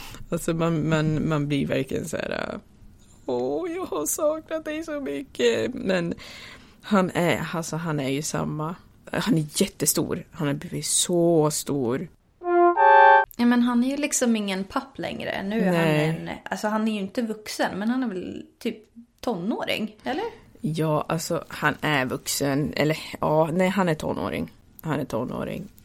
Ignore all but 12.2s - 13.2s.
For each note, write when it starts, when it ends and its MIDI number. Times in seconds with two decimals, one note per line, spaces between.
12.44 12.68 65
12.77 13.20 67
12.77 13.20 68
12.77 13.20 73
12.77 13.20 79
12.77 13.20 81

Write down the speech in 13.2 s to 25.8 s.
Ja, men han är ju liksom ingen papp längre. Nu är Nej. han en, alltså han är ju inte vuxen, men han är väl typ tonåring, eller? Ja, alltså han är vuxen. Eller ja, nej han är tonåring. Han är tonåring.